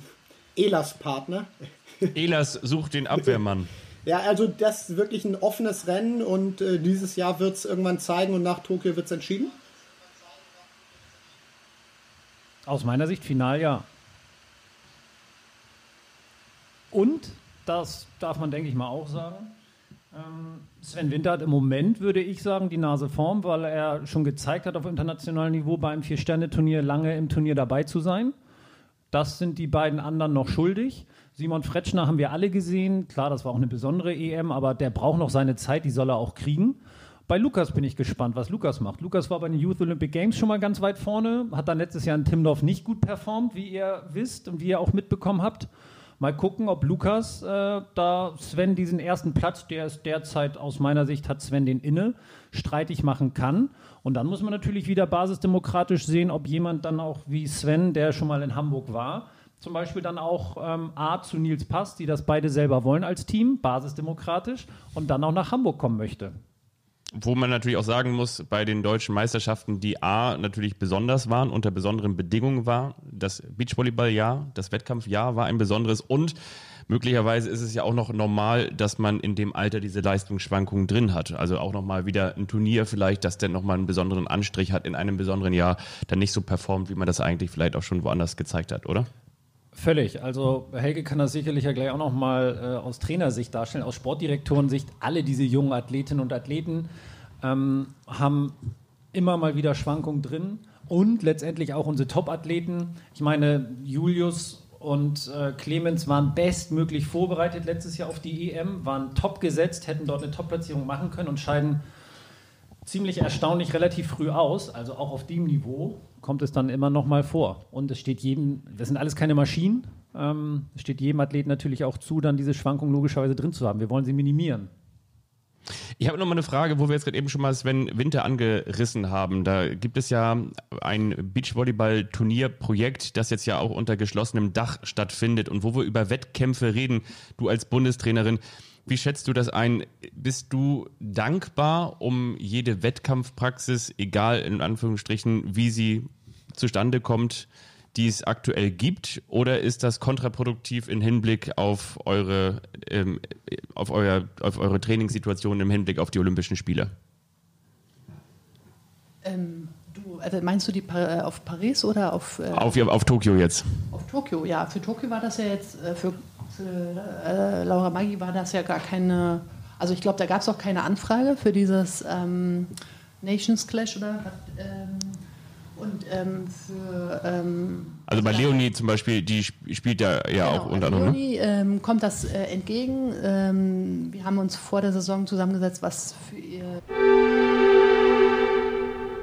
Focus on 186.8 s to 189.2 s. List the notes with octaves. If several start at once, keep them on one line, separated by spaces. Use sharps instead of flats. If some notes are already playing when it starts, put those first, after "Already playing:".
B3 G4 A4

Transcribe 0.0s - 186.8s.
Elas-Partner? Elas sucht den Abwehrmann. Ja, also das ist wirklich ein offenes Rennen und äh, dieses Jahr wird es irgendwann zeigen und nach Tokio wird es entschieden. Aus meiner Sicht final ja. Und, das darf man, denke ich mal, auch sagen, ähm, Sven Winter hat im Moment, würde ich sagen, die Nase vorn, weil er schon gezeigt hat, auf internationalem Niveau bei einem Vier-Sterne-Turnier lange im Turnier dabei zu sein. Das sind die beiden anderen noch schuldig. Simon Fretschner haben wir alle gesehen. Klar, das war auch eine besondere EM, aber der braucht noch seine Zeit, die soll er auch kriegen. Bei Lukas bin ich gespannt, was Lukas macht. Lukas war bei den Youth Olympic Games schon mal ganz weit vorne, hat dann letztes Jahr in Timdorf nicht gut performt, wie ihr wisst und wie ihr auch mitbekommen habt. Mal gucken, ob Lukas äh, da Sven diesen ersten Platz, der ist derzeit aus meiner Sicht hat Sven den inne, streitig machen kann. Und dann muss man natürlich wieder basisdemokratisch sehen, ob jemand dann auch wie Sven, der schon mal in Hamburg war, zum Beispiel dann auch ähm, A zu Nils passt, die das beide selber wollen als Team, basisdemokratisch, und dann auch nach Hamburg kommen möchte. Wo man natürlich auch sagen muss, bei den deutschen Meisterschaften, die A natürlich besonders waren, unter besonderen Bedingungen war. Das Beachvolleyball-Jahr, das Wettkampfjahr war ein besonderes und möglicherweise ist es ja auch noch normal, dass man in dem Alter diese Leistungsschwankungen drin hat. Also auch nochmal wieder ein Turnier vielleicht, das dann nochmal einen besonderen Anstrich hat in einem besonderen Jahr, dann nicht so performt, wie man das eigentlich vielleicht auch schon woanders gezeigt hat, oder? Völlig. Also Helge kann das sicherlich ja gleich auch noch mal äh, aus Trainersicht darstellen, aus Sportdirektorensicht. Alle diese jungen Athletinnen und Athleten ähm, haben immer mal wieder Schwankungen drin und letztendlich auch unsere Top-Athleten. Ich meine, Julius und äh, Clemens waren bestmöglich vorbereitet letztes Jahr auf die EM, waren top gesetzt, hätten dort eine Top-Platzierung machen können und scheiden ziemlich erstaunlich relativ früh aus. Also auch auf dem Niveau kommt es dann immer noch mal vor. Und es steht jedem, das sind alles keine Maschinen, ähm, es steht jedem Athleten natürlich auch zu, dann diese Schwankungen logischerweise drin zu haben. Wir wollen sie minimieren. Ich habe noch mal eine Frage, wo wir jetzt gerade eben schon mal Sven Winter angerissen haben. Da gibt es ja ein Beachvolleyball-Turnierprojekt, das jetzt ja auch unter geschlossenem Dach stattfindet und wo wir über Wettkämpfe reden. Du als Bundestrainerin, wie schätzt du das ein? Bist du dankbar um jede Wettkampfpraxis, egal in Anführungsstrichen, wie sie zustande kommt, die es aktuell gibt? Oder ist das kontraproduktiv im Hinblick auf eure, ähm, auf euer, auf eure Trainingssituation im Hinblick auf die Olympischen Spiele? Ähm, du, also meinst du die Pa- äh, auf Paris oder auf, äh, Auf, auf Tokio jetzt. auf Tokio? Ja, für Tokio war das ja jetzt, äh, für, für äh, Laura Maggi war das ja gar keine, also ich glaube, da gab es auch keine Anfrage für dieses ähm, Nations Clash oder ähm, und ähm, für ähm, Also bei Leonie zum Beispiel, die sp- spielt ja, ja auch Genau, unter also anderem. Ne? Leonie ähm, kommt das äh, entgegen. Ähm, wir haben uns vor der Saison zusammengesetzt, was für, ihr,